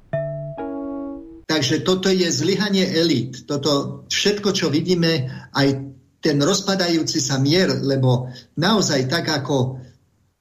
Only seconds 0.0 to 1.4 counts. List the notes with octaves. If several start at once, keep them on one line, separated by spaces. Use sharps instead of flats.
D3 E5
C#4 E4 A#4 G#5